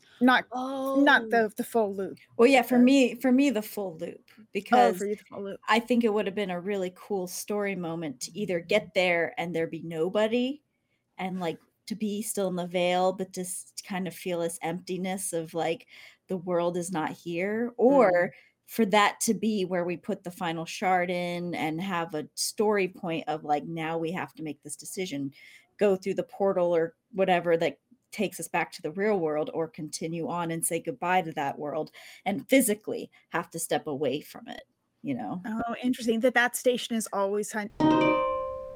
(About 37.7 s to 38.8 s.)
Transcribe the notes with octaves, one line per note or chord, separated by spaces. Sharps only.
D#4
C5
D5